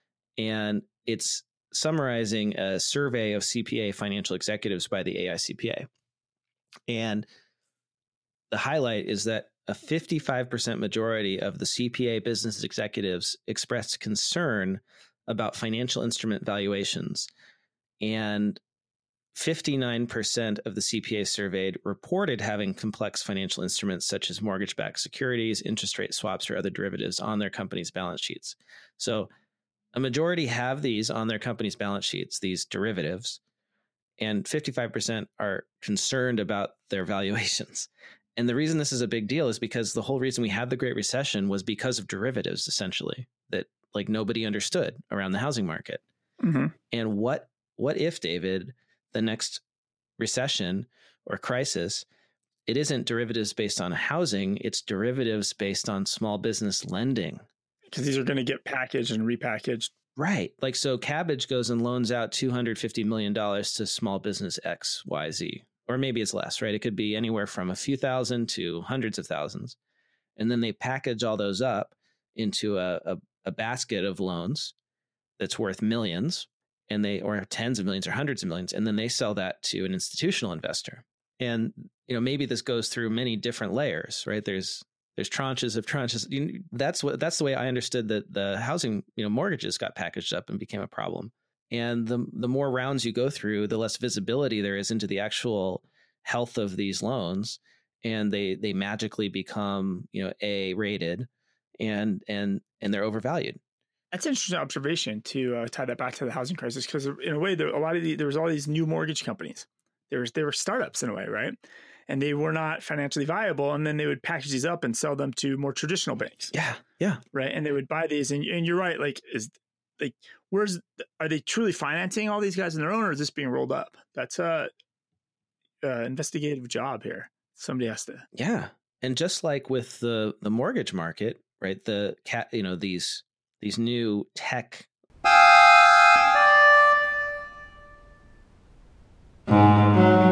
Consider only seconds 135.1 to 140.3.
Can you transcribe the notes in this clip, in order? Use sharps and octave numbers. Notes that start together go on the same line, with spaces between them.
F5 G5 G#5 D#6 E6
D5
G#2
F#3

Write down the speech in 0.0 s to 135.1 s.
And it's summarizing a survey of CPA financial executives by the AICPA. And the highlight is that a 55% majority of the CPA business executives expressed concern about financial instrument valuations. And 59% of the CPA surveyed reported having complex financial instruments such as mortgage backed securities, interest rate swaps, or other derivatives on their company's balance sheets. So, a majority have these on their company's balance sheets, these derivatives, and 55% are concerned about their valuations. And the reason this is a big deal is because the whole reason we had the Great Recession was because of derivatives, essentially, that like nobody understood around the housing market. Mm-hmm. And what what if, David, the next recession or crisis, it isn't derivatives based on housing, it's derivatives based on small business lending. Because these are going to get packaged and repackaged. Right. Like so Kabbage goes and loans out $250 million to small business XYZ. Or maybe it's less, right? It could be anywhere from a few thousand to hundreds of thousands. And then they package all those up into a, a, a basket of loans that's worth millions and they or tens of millions or hundreds of millions and then they sell that to an institutional investor. And you know maybe this goes through many different layers right? There's there's tranches of tranches. You, that's what that's the way i understood that the housing you know mortgages got packaged up and became a problem. And the the more rounds you go through the less visibility there is into the actual health of these loans. And they they magically become you know a rated and and and they're overvalued that's an interesting observation to uh, tie that back to the housing crisis because in a way, there, a lot of the, there was all these new mortgage companies. There was they were startups in a way, right? And they were not financially viable, and then they would package these up and sell them to more traditional banks. Yeah, yeah, right. And they would buy these, and, and you're right. Like, is like where's are they truly financing all these guys in their own, or is this being rolled up? That's a, a investigative job here. Somebody has to. Yeah, and just like with the the mortgage market, right? The cat, you know, these these new tech